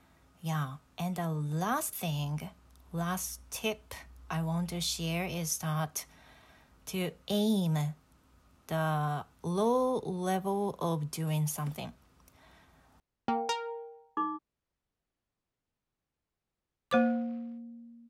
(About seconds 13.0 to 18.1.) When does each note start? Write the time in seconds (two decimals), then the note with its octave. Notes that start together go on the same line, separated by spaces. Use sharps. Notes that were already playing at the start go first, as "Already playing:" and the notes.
13.28 A#3 G5
13.49 A#4
14.17 D#4 D6
16.91 A#3 C5 D6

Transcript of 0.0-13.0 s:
Yeah, and the last thing, last tip I want to share is that to aim the low level of doing something.